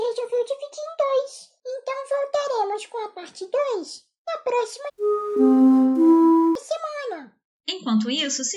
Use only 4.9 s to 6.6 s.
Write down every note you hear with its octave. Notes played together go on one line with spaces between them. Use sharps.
G#4
C4
E4